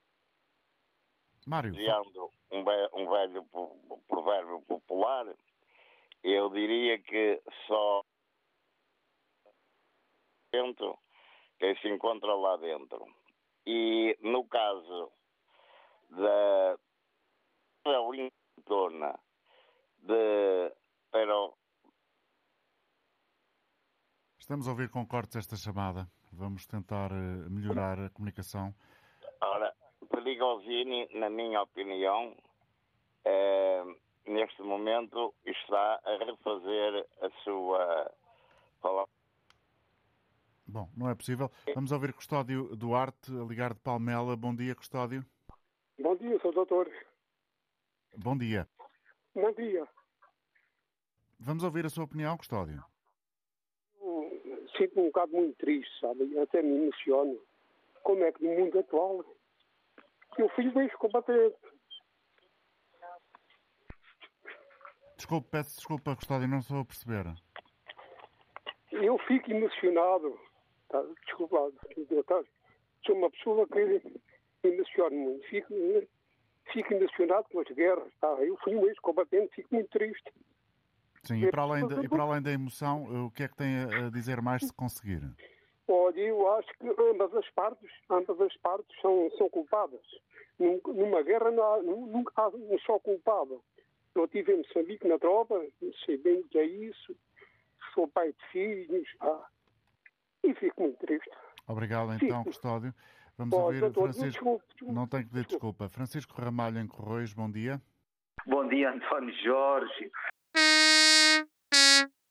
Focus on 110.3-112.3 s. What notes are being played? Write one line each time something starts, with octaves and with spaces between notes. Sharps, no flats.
D#4
C#4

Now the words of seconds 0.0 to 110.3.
Mário. Usando um, um velho provérbio popular, eu diria que só dentro quem se encontra lá dentro. E no caso da, da Lindona de pero Estamos a ouvir com cortes esta chamada. Vamos tentar eh, melhorar a comunicação. Ora, Perigosini, na minha opinião, é, neste momento está a refazer a sua palavra. Bom, não é possível. Vamos ouvir Custódio Duarte, a ligar de Palmela. Bom dia, Custódio. Bom dia, Sr. Doutor. Bom dia. Bom dia. Vamos ouvir a sua opinião, Custódio. Sinto-me um bocado muito triste, sabe? Até me emociono. Como é que no mundo atual eu fiz bem combatente. Desculpe, peço desculpa, Custódio, não estou a perceber. Eu fico emocionado. Tá? Desculpa, doutor. Sou uma pessoa que emociona muito. Fico, fico emocionado com as guerras. Tá? Eu fui um ex-combatente, fico muito triste. Sim, e para, além de, e para além da emoção, o que é que tem a dizer mais se conseguir? Olha, eu acho que ambas as partes, ambas as partes são, são culpadas. Numa guerra não há, nunca há um só culpado. Eu estive em Moçambique na tropa, sei bem o que é isso, sou pai de filhos, ah, e fico muito triste. Obrigado então, fico. Custódio. Vamos ouvir doutor, Francisco. Desculpe, desculpe, não tenho que pedir desculpa. desculpa. Francisco Ramalho em Correios, bom dia. Bom dia, António Jorge.